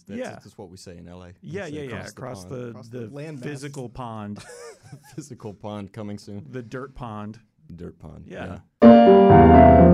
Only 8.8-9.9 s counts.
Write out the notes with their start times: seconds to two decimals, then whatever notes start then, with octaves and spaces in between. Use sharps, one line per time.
8.82 A#3 D5
9.06 G3
9.30 E2 F5
9.44 F5
9.54 C3 E5
9.78 F3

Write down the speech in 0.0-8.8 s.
That's, Yeah. That's what we say in LA. We Yeah, say yeah, yeah. Across pond. the, Across the, the landmass. physical pond, physical pond coming soon. the dirt pond. Dirt pond. Yeah.